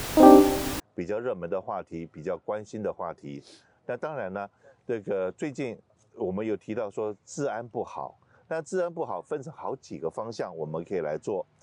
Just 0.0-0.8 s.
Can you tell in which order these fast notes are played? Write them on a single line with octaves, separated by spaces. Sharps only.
D#4 C4 G4 D4